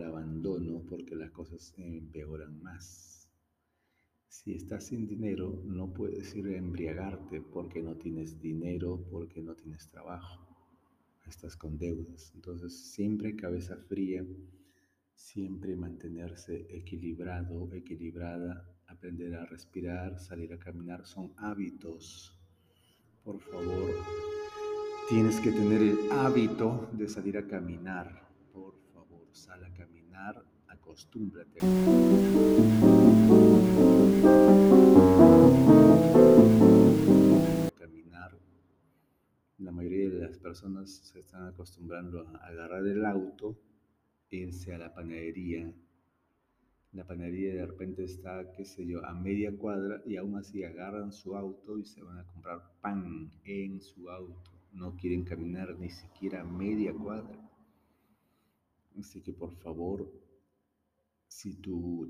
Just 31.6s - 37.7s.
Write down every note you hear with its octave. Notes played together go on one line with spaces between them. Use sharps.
F#3
B3 E4
G3
D#4 A4
A2
F#3 C4 D#4 G4
A2
G3 D#4 F#4 A4
F#3
C4 D#4 A4
G3
D#4 G4 C5
G3
C4 F#4
F#2
E3 B3 E4
C3
D#3 A3 D#4
E3
B3 F#4 A4 C5
A2
F#3 C4 D#4 A4
D#3
G3 C4 D#4
E3